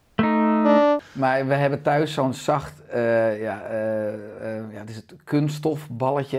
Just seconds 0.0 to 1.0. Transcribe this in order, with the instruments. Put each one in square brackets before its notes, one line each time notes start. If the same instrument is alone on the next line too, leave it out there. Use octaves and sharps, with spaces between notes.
[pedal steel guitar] A3 D#4
[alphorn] D4